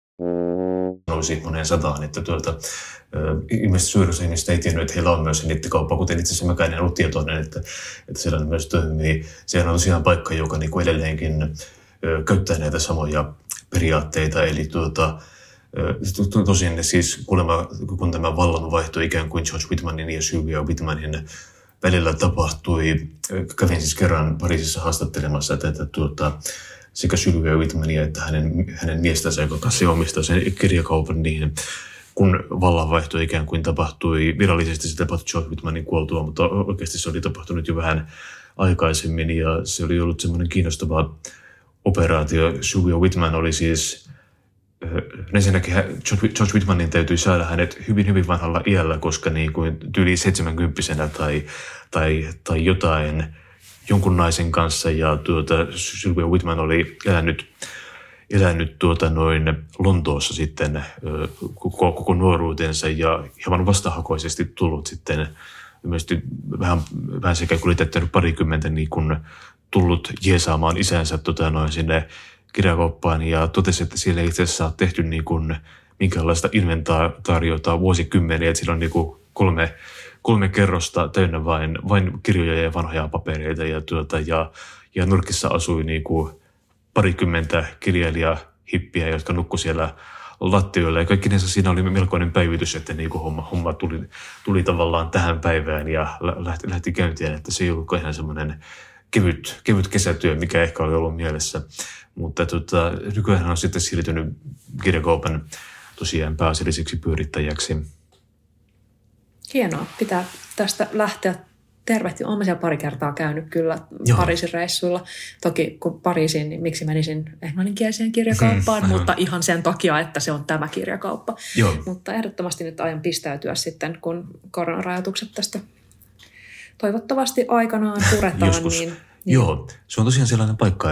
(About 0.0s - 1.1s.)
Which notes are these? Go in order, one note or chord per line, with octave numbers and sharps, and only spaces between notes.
F2
F#2